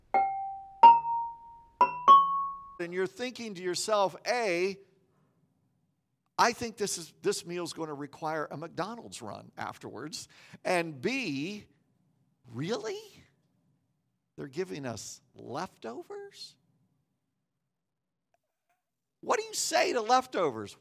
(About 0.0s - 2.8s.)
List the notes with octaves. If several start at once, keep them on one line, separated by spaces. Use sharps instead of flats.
G5
A#5
B5
C#6